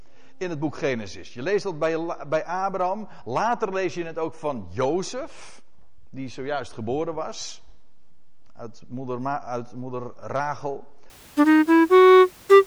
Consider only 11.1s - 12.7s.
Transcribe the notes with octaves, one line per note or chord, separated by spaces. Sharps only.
D4
D#4
E4
F#4
G4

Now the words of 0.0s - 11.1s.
in het boek Genesis. Je leest dat bij, bij Abraham. Later lees je het ook van Jozef die zojuist geboren was. Uit moeder, uit moeder Rachel.